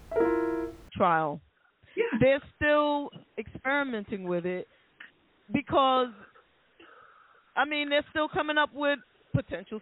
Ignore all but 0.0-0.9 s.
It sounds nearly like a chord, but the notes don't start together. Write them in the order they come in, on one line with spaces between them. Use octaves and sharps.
E5 A#4 E4 F4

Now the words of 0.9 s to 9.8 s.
trial. Yeah. They're still experimenting with it because, I mean, they're still coming up with potential